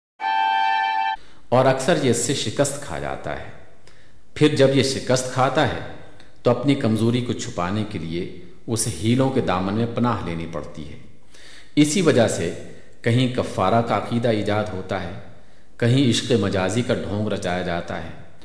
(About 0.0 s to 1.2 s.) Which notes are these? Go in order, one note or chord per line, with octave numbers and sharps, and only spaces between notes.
G5 A5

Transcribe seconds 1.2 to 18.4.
اور اکثر یہ اس سے شکست کھا جاتا ہے۔ پھر جب یہ شکست کھاتا ہے، تو اپنی کمزوری کو چھپانے کے لیے اسے ہیلوں کے دامن میں پناہ لینی پڑتی ہے۔ اسی وجہ سے کہیں کفارہ کا عقیدہ ایجاد ہوتا ہے، کہیں عشق مجازی کا ڈھونگ رچایا جاتا ہے،